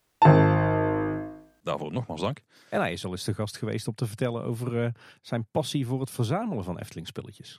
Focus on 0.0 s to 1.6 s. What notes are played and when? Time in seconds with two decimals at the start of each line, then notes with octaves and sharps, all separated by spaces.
0.22 G#1 A5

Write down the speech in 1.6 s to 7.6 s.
Daarvoor nogmaals dank. En hij is al eens te gast geweest om te vertellen over uh, zijn passie voor het verzamelen van Efteling spulletjes.